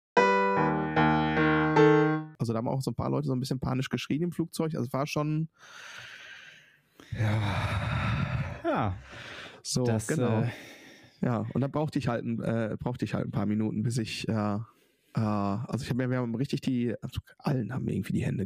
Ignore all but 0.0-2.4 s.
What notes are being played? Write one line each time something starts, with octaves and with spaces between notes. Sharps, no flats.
G3 B4
D#2
D#2
D#3
D#3 A4